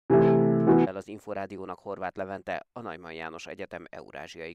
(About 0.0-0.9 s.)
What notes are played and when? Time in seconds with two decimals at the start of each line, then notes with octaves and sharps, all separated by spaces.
0.10 C3 E3 A3 E4
0.67 E3 B3 F#4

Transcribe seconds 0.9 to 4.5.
el az Inforádiónak Horváth Levente, a Najman János Egyetem Eurázsiai